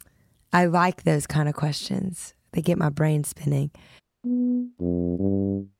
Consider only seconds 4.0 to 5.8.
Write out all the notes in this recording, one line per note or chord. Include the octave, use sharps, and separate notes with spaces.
B3
F2
G2